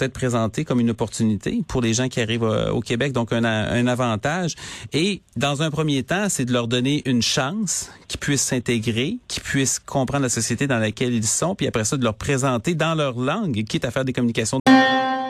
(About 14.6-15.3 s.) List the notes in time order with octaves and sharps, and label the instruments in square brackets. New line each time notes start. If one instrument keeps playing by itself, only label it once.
[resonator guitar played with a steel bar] C4